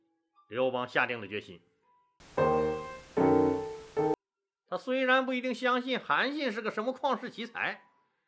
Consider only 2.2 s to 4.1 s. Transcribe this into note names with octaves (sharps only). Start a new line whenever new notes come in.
D#2 D#3 C5
F#2 D#3 A4
D#3 A4